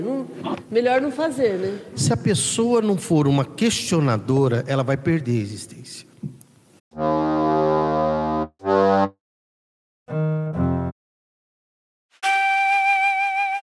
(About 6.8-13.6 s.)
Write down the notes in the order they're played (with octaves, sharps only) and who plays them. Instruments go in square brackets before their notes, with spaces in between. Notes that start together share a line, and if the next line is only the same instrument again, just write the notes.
[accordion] D#2
G2
[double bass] D#3
F2 C3
[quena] G5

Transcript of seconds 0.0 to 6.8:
Não, melhor não fazer, né? Se a pessoa não for uma questionadora, ela vai perder a existência.